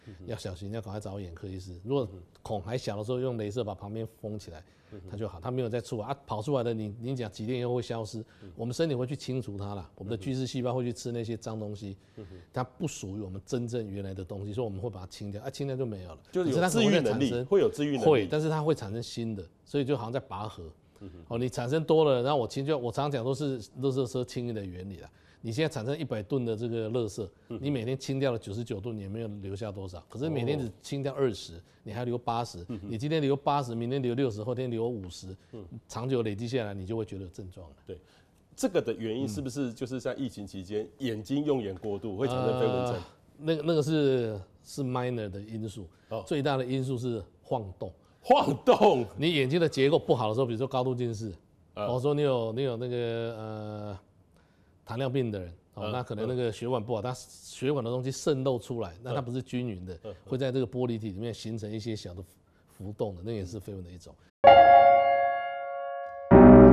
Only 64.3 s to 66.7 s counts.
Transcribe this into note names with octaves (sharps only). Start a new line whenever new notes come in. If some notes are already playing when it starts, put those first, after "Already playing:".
C#5 F5
B1 G3 D#4